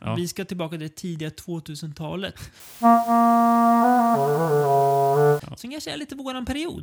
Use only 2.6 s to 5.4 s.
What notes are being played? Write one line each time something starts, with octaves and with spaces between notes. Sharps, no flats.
A#3
A#3
B3
A#3
C#3
D3
E3
D3
C#3
D3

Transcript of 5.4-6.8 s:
Ja. Som kanske är lite våran period.